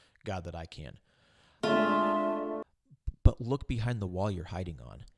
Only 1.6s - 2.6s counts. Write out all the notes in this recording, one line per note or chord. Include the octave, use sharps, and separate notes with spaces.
G#3 A3 D4 F4 E5